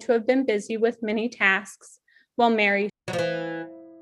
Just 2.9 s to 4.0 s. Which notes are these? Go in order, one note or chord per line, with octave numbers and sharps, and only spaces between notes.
F#3
F3
E3